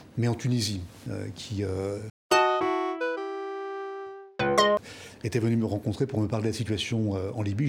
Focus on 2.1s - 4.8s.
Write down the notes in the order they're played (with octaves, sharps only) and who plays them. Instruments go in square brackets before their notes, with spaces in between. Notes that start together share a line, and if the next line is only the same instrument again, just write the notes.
[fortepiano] F#4 [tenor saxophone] D#5 [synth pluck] A5
[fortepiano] E4 [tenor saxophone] F#4
[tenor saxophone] B4
G4
[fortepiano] C#2 [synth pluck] B4
[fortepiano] G#3 [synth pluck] D#5 C6